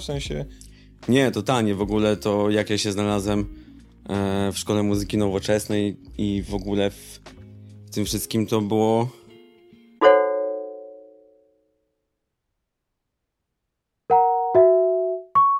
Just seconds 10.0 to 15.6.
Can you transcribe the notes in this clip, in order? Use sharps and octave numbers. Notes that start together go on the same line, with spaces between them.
D#4 F#4 A4 C5 C#5 F#5
A#4 F#5 A#5
F#4 E5
C#6